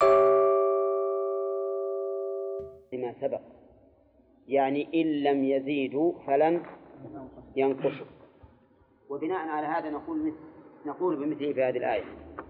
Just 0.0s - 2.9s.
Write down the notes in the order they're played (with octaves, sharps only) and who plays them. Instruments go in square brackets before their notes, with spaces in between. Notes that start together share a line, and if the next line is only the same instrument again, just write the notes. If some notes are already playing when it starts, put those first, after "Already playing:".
[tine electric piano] G4 C#5 E5 D6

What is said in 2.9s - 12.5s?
ما سبق. يعني إن لم يزيدوا فلن ينقصوا. وبناء على هذا نقول مثل نقول بمثله في هذه الآية.